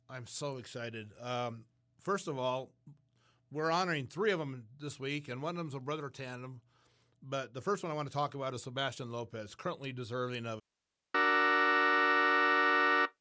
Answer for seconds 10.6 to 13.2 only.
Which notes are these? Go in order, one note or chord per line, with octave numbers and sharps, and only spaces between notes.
D4 F#4 A#4 E6